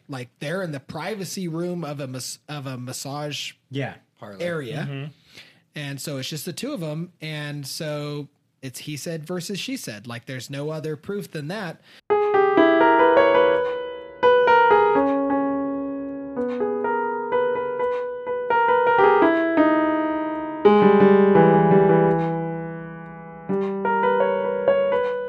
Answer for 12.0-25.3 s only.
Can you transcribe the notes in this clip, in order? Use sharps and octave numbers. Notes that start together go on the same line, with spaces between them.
G#4
G4
E4
A#4
B4
C#5
B4
B4
A#4
G#4
C#4
C#4
B3
G#4
A#4
B4
B4
B4
B4
A#4
B4
A#4
G4
G#4
E4
D#4
G#3
G3
G3
E3
E3
G3
E3
G3
A#4
B4
C#5
B4
C#5
B4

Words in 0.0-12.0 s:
Like they're in the privacy room of a mas- of a massage yeah. area, mm-hmm. and so it's just the two of them, and so it's he said versus she said. Like there's no other proof than that,